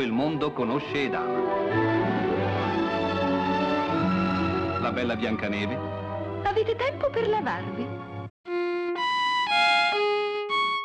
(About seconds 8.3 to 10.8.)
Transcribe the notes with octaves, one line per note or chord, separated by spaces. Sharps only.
F4
B5
F5 G#5
G#4
C#6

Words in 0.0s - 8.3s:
il mondo conosce ed ama. La bella Biancaneve, Avete tempo per lavarvi?